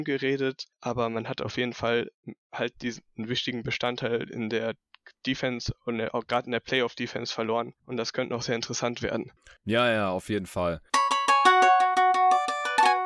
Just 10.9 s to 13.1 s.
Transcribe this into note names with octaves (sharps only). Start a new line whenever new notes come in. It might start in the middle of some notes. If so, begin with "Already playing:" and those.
C#5 B5
C#5 B5
C#5 G#5
F#4 F#5
C#5
F#4
F#4
F#4
D5
D5
B4
A5
F#4 G#5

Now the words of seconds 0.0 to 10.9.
geredet, aber man hat auf jeden Fall halt diesen wichtigen Bestandteil in der Defense und auch gerade in der Playoff-Defense verloren. Und das könnte noch sehr interessant werden. Ja, ja, auf jeden Fall.